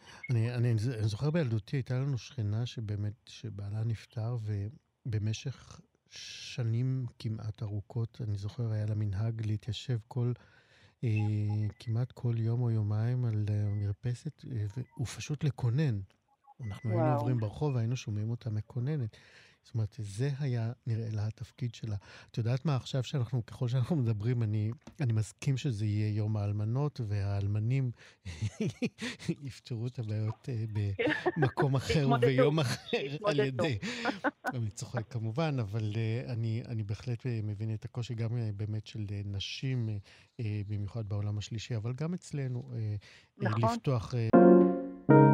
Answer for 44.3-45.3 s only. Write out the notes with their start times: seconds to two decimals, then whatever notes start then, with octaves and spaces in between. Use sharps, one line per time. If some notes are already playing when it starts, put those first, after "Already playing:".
44.33 F#3 A#3 C#4 F4 C5
45.09 C#3 G#3 D#4 A#4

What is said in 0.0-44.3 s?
אני, אני, אני זוכר בילדותי, הייתה לנו שכנה שבאמת, שבעלה נפטר, ובמשך שנים כמעט ארוכות, אני זוכר, היה לה מנהג להתיישב כל כמעט כל יום או יומיים על המרפסת, אה, ופשוט לקונן. אנחנו וואו. היינו עוברים ברחוב והיינו שומעים אותה מקוננת. זאת אומרת, זה היה נראה לה התפקיד שלה. את יודעת מה, עכשיו שאנחנו, ככל שאנחנו מדברים, אני, אני מסכים שזה יהיה יום האלמנות, והאלמנים יפתרו את הבעיות אה, במקום אחר וביום אחר על ידי... אני צוחק כמובן, אבל uh, אני, אני בהחלט אה, מבין את הקושי גם באמת של נשים, במיוחד בעולם השלישי, אבל גם אצלנו, נכון. לפתוח